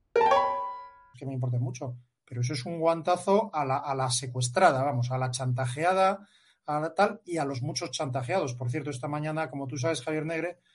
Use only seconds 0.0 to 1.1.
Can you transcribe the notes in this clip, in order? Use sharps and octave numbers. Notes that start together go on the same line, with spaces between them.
A#4
A5
G5
C#5
B5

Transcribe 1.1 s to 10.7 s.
que me importe mucho, pero eso es un guantazo a la, a la secuestrada, vamos, a la chantajeada, a la tal y a los muchos chantajeados. Por cierto, esta mañana, como tú sabes, Javier Negre,